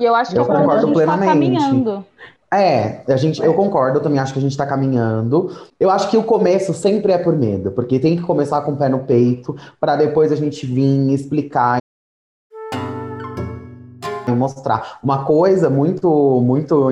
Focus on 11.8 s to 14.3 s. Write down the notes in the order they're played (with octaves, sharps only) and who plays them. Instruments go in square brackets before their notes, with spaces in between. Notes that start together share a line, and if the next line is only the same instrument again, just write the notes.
[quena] A4
[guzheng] G2 B2 F5 [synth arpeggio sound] C4
[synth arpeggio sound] C6 F#6
[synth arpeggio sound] F2 A#2 G3 [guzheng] C#5
[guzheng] G#3 F4 G4 [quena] F5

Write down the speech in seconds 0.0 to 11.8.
eu acho que Eu é concordo gente está plenamente. caminhando. É, a gente, eu concordo, eu também acho que a gente tá caminhando. Eu acho que o começo sempre é por medo, porque tem que começar com o pé no peito, para depois a gente vir explicar